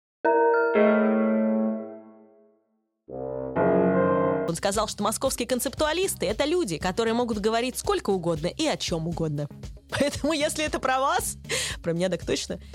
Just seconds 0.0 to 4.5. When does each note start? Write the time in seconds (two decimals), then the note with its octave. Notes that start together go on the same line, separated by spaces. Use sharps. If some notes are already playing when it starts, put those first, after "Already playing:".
0.25 E4 A#4 E5 A#5
0.54 F6
0.75 A2 G#4 D#5
3.09 C2
3.56 F#1 F3 G#4
3.95 G1 F#2 D#3 C5